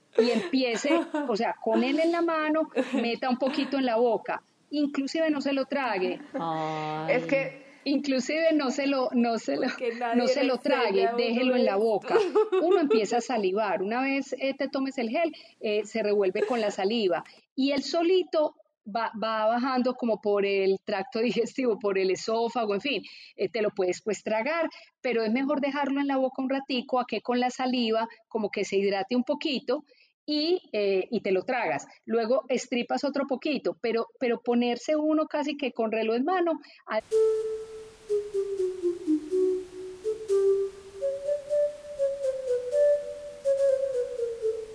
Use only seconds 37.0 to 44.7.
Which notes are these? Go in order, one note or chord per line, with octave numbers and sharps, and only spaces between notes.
A4
G#4
G4
F#4
F4
D#4
F#4
A4
G4
C#5
D5
D5
C#5
C5
B4
D5
C#5
C#5
C5
B4
A#4
A4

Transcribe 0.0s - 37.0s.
y empiece, o sea, con él en la mano, meta un poquito en la boca. Inclusive no se lo trague. Es que inclusive no se lo, no se lo, no se lo trague, déjelo en la boca. Uno empieza a salivar. Una vez eh, te tomes el gel, eh, se revuelve con la saliva y el solito Va, va, bajando como por el tracto digestivo, por el esófago, en fin, eh, te lo puedes pues tragar, pero es mejor dejarlo en la boca un ratico a que con la saliva como que se hidrate un poquito eh, y, te lo tragas. Luego estripas otro poquito, pero, pero ponerse uno casi que con reloj en mano a